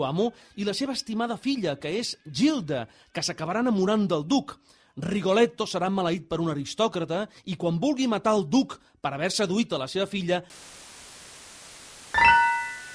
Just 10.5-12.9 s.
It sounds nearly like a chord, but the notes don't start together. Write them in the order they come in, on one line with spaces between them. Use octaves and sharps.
A6 A#5 B6 E7 F#6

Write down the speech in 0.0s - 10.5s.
amo, i la seva estimada filla, que és Gilda, que s'acabarà enamorant del duc. Rigoletto serà maleït per un aristòcrata i quan vulgui matar el duc per haver seduït a la seva filla,